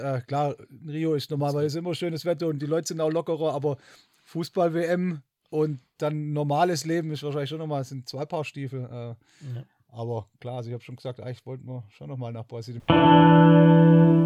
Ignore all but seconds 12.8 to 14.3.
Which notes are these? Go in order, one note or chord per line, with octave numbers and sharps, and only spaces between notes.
E3 D4